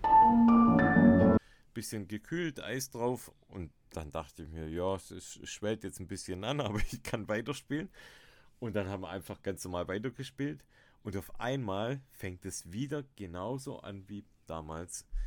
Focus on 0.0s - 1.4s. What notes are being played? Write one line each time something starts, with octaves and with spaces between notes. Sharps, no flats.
A5
A#3
D6
A1
A6
F#2
A2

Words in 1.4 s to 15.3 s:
bisschen gekühlt, Eis drauf und dann dachte ich mir, ja, es schwellt jetzt ein bisschen an, aber ich kann weiterspielen. Und dann haben wir einfach ganz normal weitergespielt und auf einmal fängt es wieder genauso an wie damals.